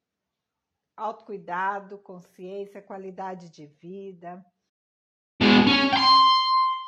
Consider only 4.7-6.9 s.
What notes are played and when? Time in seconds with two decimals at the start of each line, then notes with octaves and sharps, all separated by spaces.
5.41 B2 G#3
5.67 C#4
5.93 G5 C6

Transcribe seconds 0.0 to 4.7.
autocuidado, consciência, qualidade de vida,